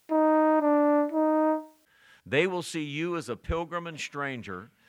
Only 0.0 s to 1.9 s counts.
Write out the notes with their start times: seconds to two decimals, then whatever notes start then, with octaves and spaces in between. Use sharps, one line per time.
0.11 D#4
0.61 D4
1.12 D#4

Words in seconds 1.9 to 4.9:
They will see you as a pilgrim and stranger,